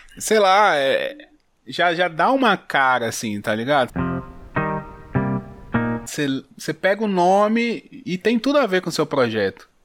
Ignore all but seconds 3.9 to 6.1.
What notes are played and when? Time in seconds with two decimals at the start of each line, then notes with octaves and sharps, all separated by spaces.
3.96 F2 C3 F3
4.56 D#3 G3 D#4
5.15 C3 G3 A#3
5.74 A#2 A#3 D#4